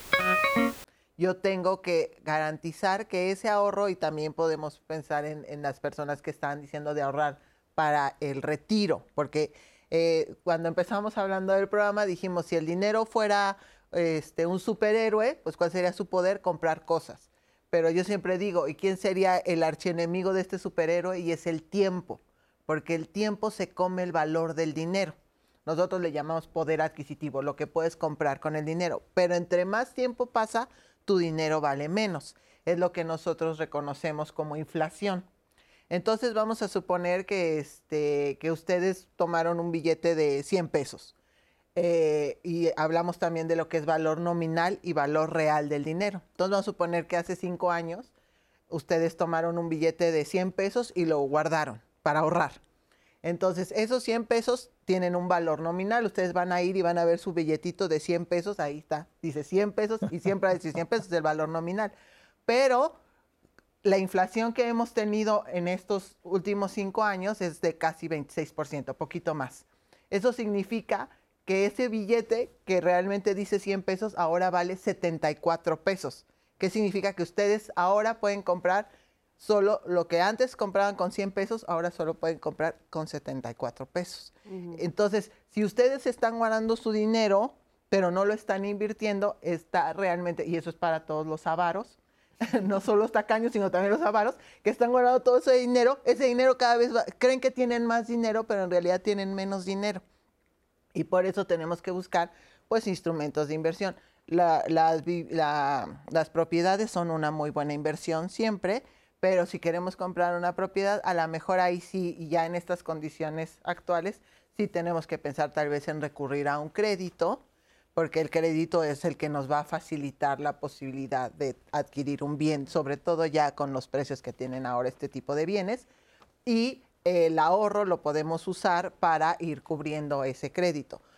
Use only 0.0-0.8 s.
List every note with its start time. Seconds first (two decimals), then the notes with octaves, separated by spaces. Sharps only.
0.13 C#5
0.19 F#3 D#5
0.44 C#5
0.56 A#3 C#4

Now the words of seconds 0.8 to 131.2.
yo tengo que garantizar que ese ahorro, y también podemos pensar en, las personas que están diciendo de ahorrar para el retiro, porque eh, cuando empezamos hablando del programa dijimos, si el dinero fuera este, un superhéroe, pues cuál sería su poder comprar cosas. Pero yo siempre digo, ¿y quién sería el archienemigo de este superhéroe? Y es el tiempo, porque el tiempo se come el valor del dinero. Nosotros le llamamos poder adquisitivo, lo que puedes comprar con el dinero. Pero entre más tiempo pasa, tu dinero vale menos. Es lo que nosotros reconocemos como inflación. Entonces vamos a suponer que, este, que ustedes tomaron un billete de 100 pesos. Eh, y hablamos también de lo que es valor nominal y valor real del dinero. Entonces vamos a suponer que hace cinco años ustedes tomaron un billete de 100 pesos y lo guardaron para ahorrar. Entonces, esos 100 pesos tienen un valor nominal. Ustedes van a ir y van a ver su billetito de 100 pesos. Ahí está. Dice 100 pesos y siempre dice 100 pesos es el valor nominal. Pero la inflación que hemos tenido en estos últimos cinco años es de casi 26%, poquito más. Eso significa que ese billete que realmente dice 100 pesos ahora vale 74 pesos. ¿Qué significa? Que ustedes ahora pueden comprar solo lo que antes compraban con 100 pesos, ahora solo pueden comprar con 74 pesos. Entonces, si ustedes están guardando su dinero, pero no lo están invirtiendo, está realmente, y eso es para todos los avaros, no solo los tacaños, sino también los avaros, que están guardando todo ese dinero, ese dinero cada vez va, creen que tienen más dinero, pero en realidad tienen menos dinero. Y por eso tenemos que buscar, pues, instrumentos de inversión. las propiedades son una muy buena inversión siempre, pero si queremos comprar una propiedad, a lo mejor ahí sí, ya en estas condiciones actuales, sí tenemos que pensar tal vez en recurrir a un crédito, porque el crédito es el que nos va a facilitar la posibilidad de adquirir un bien, sobre todo ya con los precios que tienen ahora este tipo de bienes. Y el ahorro lo podemos usar para ir cubriendo ese crédito.